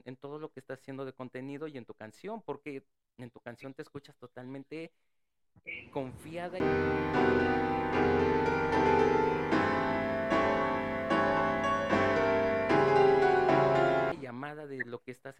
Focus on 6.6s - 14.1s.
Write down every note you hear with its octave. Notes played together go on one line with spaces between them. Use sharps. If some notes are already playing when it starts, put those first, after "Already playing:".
Already playing: F2 C3 D#3 G3 B3 D#4
F2 C3 D#3 G3 B3 F#4
G4
F2 C3 D#3 G3 B3 G#4
A4
A#4
F2 C3 D#3 G3 B3 A4
G#4
A4
G2 E3 A3 C4
G2 E3 A3 C4 C#5
G2 E3 A3 C4 C#5
C5
C#5
G2 E3 A3 C4 C5
A#4
C#3 E3 G3 C4 G#4
G#4
G4
F#4
C#3 E3 G3 C4 E4
F4